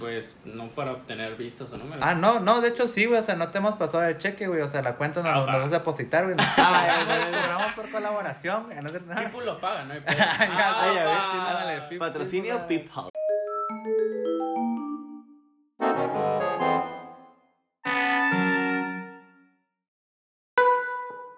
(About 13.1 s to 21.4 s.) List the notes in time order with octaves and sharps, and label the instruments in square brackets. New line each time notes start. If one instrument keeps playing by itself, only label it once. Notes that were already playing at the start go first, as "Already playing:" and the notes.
[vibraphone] D#5
G#4
E6
A3
A4
G#4
B4
E4
G5
A#3
D4
[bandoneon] A3 A#3 C4 D#4 F#4 A4
B2 D#3 C#4
G2 D3 G#3
F3 G#4 C#5
F2 E3 B3 C4 C6
[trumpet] B3 [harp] C#4 [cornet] A5
[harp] F#3 [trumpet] A#4
[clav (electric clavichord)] B4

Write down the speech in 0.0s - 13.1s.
pues no para obtener vistas o números. Ah, no, no, de hecho sí, güey, o sea, no te hemos pasado el cheque, güey, o sea, la cuenta Ah, nos, va. nos vas a depositar, güey. Ah. Cobramos por colaboración, güey, no sé nada. People lo paga, no hay Ah, a ver, sí, People. Patrocinio.